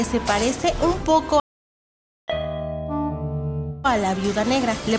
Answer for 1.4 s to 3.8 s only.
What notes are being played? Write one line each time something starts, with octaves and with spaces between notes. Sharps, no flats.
D#2 D#5 E5
D4
D3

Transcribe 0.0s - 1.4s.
se parece un poco